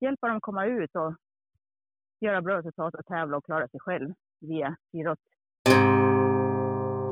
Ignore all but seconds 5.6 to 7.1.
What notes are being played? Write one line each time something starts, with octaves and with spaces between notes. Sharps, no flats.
G#2 C3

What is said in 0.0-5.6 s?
hjälpa dem komma ut och göra bra resultat och tävla och klara sig själv via idrott.